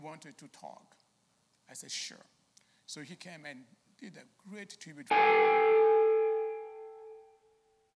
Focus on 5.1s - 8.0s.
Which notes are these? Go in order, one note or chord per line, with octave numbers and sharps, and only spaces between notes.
A4 G5 G#5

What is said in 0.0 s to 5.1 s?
wanted to talk. I said, Sure. So he came and did a great tribute